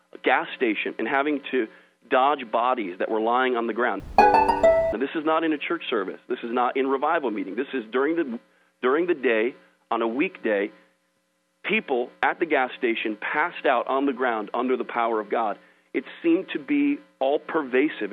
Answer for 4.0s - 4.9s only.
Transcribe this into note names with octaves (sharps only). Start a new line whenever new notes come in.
D4 G4 B4 G#5
A5
A#5
E5